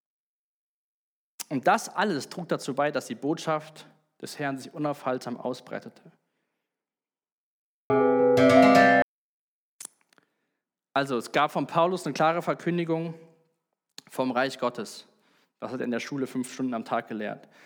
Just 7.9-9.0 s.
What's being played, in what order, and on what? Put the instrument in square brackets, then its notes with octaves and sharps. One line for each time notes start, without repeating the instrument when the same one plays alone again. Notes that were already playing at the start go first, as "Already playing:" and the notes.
Already playing: [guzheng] C3 [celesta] G#4 G#5
[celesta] B4
B4
[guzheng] C3 [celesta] D5
[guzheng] C3
[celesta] F5
[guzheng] G#3
[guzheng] G3 [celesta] F5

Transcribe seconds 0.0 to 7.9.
Und das alles trug dazu bei, dass die Botschaft des Herrn sich unaufhaltsam ausbreitete.